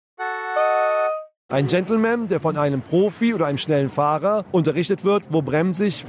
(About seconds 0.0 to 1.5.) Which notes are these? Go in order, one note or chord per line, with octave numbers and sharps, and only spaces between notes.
F#4 A4 F#5
D#5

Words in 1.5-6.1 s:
Ein Gentleman, der von einem Profi oder einem schnellen Fahrer unterrichtet wird, wo bremse ich,